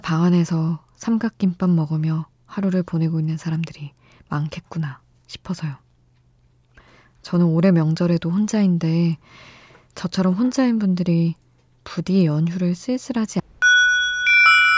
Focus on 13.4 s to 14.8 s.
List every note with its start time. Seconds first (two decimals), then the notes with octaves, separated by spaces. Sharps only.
13.62 F#6
14.27 D7
14.46 E6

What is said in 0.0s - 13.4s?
방 안에서 삼각김밥 먹으며 하루를 보내고 있는 사람들이 많겠구나 싶어서요. 저는 올해 명절에도 혼자인데 저처럼 혼자인 분들이 부디 연휴를 쓸쓸하지